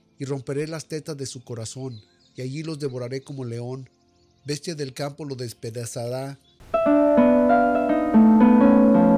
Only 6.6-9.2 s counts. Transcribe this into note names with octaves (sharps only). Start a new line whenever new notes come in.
E5
D4
B3
F5
E5
D#4
A3
B3
C#4
F3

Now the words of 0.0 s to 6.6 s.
y romperé las tetas de su corazón, y allí los devoraré como león Bestia del campo lo despedazará,